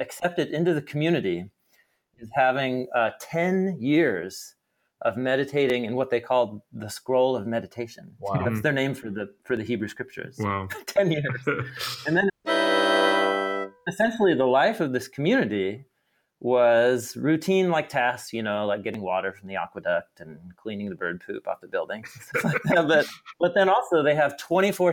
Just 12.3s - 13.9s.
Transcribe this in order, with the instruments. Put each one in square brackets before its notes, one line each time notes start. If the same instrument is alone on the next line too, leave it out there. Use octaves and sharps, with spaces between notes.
[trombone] G2 [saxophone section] D#4 E4 C#5 [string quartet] B4 G6 [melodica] E5